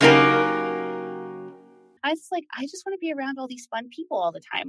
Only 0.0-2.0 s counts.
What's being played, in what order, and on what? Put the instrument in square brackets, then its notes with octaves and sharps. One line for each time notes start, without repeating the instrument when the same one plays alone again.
[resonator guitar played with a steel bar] C#3 F#3 A#3 D#4 G4 A#4